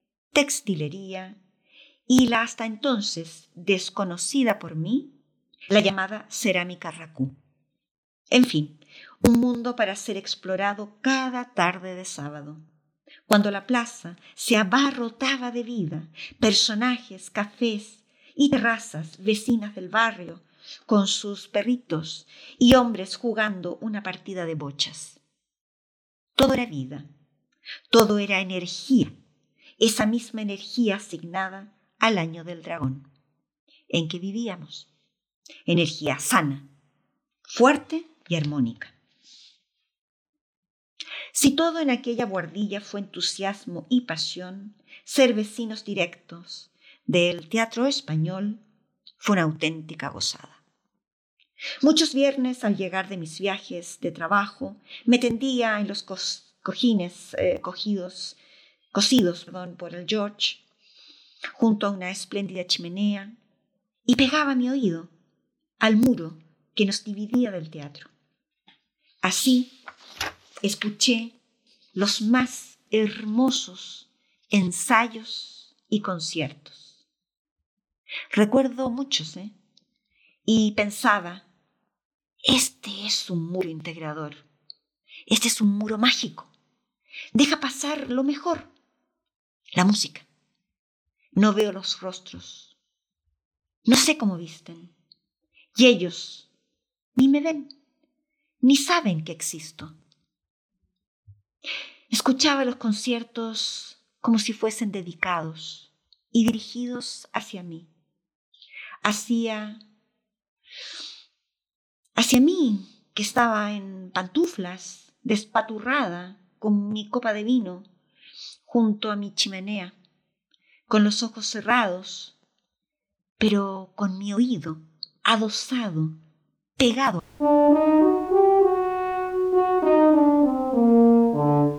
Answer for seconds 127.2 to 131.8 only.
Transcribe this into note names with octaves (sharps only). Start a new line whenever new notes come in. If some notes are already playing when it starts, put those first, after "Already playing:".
D4
D#4
F#4
G4
F#4
F#4
D#4
D4
C4
A#3
D3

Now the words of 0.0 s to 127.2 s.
textilería y la hasta entonces desconocida por mí, la llamada cerámica racú. En fin, un mundo para ser explorado cada tarde de sábado. Cuando la plaza se abarrotaba de vida, personajes, cafés y terrazas vecinas del barrio, con sus perritos y hombres jugando una partida de bochas. Todo era vida, todo era energía, esa misma energía asignada al año del dragón, en que vivíamos. Energía sana, fuerte y armónica. Si todo en aquella guardilla fue entusiasmo y pasión, ser vecinos directos del teatro español fue una auténtica gozada. Muchos viernes al llegar de mis viajes de trabajo me tendía en los cojines eh, cogidos cosidos perdón, por el George, junto a una espléndida chimenea, y pegaba mi oído al muro que nos dividía del teatro. Así escuché los más hermosos ensayos y conciertos. Recuerdo muchos, ¿eh? Y pensaba, este es un muro integrador. Este es un muro mágico. Deja pasar lo mejor, la música. No veo los rostros. No sé cómo visten. Y ellos ni me ven, ni saben que existo. Escuchaba los conciertos como si fuesen dedicados y dirigidos hacia mí. Hacia hacia mí, que estaba en pantuflas, despaturrada, con mi copa de vino, junto a mi chimenea, con los ojos cerrados, pero con mi oído adosado, pegado